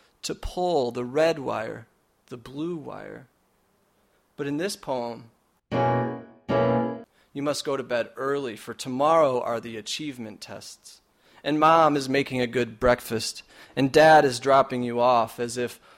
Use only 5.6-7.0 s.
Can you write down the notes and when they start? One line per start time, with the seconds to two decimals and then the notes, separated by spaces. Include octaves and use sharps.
5.72 B2 A#3 C#4 E4 G#4
6.49 B2 A#3 C#4 E4 G#4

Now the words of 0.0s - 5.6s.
to pull the red wire, the blue wire. But in this poem,